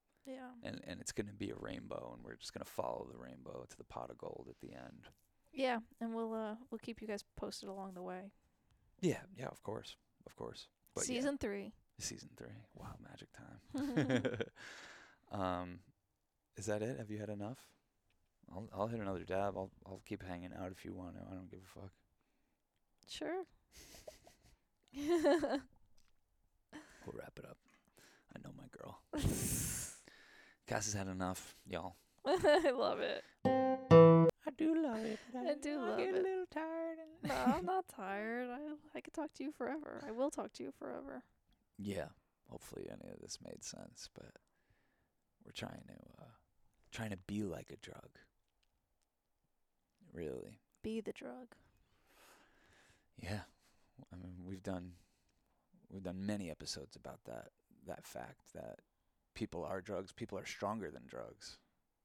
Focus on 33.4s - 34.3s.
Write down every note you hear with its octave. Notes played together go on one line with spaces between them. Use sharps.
C4
E3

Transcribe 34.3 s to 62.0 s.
I do love it. I do love get it. a little tired. No, I'm not tired. I I could talk to you forever. I will talk to you forever. Yeah. Hopefully any of this made sense, but we're trying to uh trying to be like a drug. Really. Be the drug. Yeah. I mean, we've done we've done many episodes about that that fact that people are drugs, people are stronger than drugs.